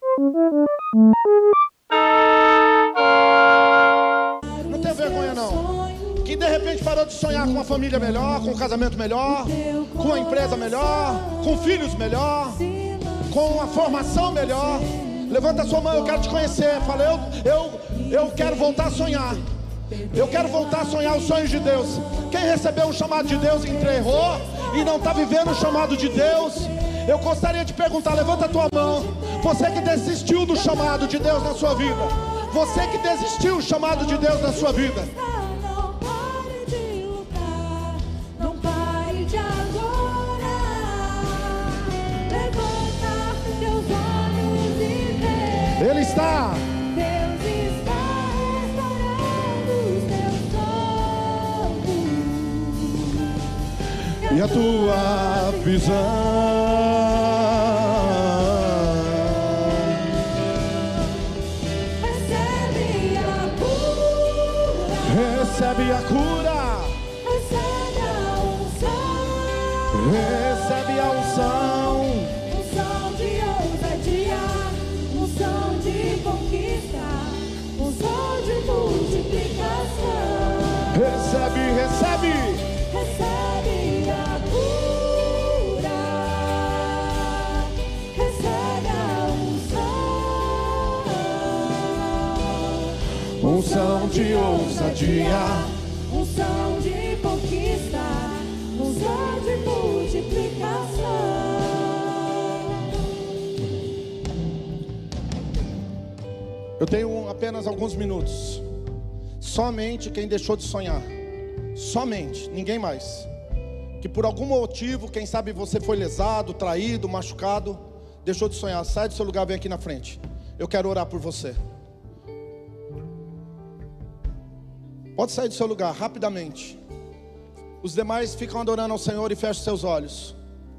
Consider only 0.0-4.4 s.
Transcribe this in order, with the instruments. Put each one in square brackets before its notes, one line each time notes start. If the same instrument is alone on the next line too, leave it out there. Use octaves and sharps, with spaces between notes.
[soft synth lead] C5
C#4
E4
D4
D5
D#6
A3
A#5
G#4
G#4
D6
[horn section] D#4 A4
C#4 A#4 F5 C6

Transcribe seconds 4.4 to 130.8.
Não tenha vergonha, não. Que de repente parou de sonhar com uma família melhor, com um casamento melhor, com uma empresa melhor, com filhos melhor, com uma formação melhor. Levanta a sua mão, eu quero te conhecer. Fala, eu, eu, eu quero voltar a sonhar. Eu quero voltar a sonhar os sonhos de Deus. Quem recebeu o chamado de Deus enterrou e não está vivendo o chamado de Deus, eu gostaria de perguntar: levanta a tua mão. Você que desistiu do chamado de Deus na sua vida. Você que desistiu do chamado de Deus na sua vida. Ele está. Deus está restaurando os teus sonhos. E a tua visão. Recebe a cura. recebe a unção. Recebe a unção. Unção de ousadia, unção de conquista, unção de multiplicação. Recebe, recebe. Recebe unção. De ousadia. unção de conquista, unção de multiplicação. Eu tenho apenas alguns minutos. Somente quem deixou de sonhar. Somente, ninguém mais. Que por algum motivo, quem sabe você foi lesado, traído, machucado, deixou de sonhar. Sai do seu lugar, vem aqui na frente. Eu quero orar por você. Pode sair do seu lugar rapidamente. Os demais ficam adorando ao Senhor e fecham seus olhos.